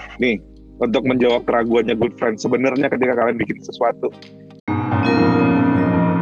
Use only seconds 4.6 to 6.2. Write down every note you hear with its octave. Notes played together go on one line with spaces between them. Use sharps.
G#2 B2 G#3
F#2 A#2
B3 F4 A#4
F2 G#2
F#2 B3
F2
G#2
F#2 F4 A#4 D#5
F2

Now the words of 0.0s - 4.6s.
Nih, untuk menjawab keraguannya good friend sebenarnya ketika kalian bikin sesuatu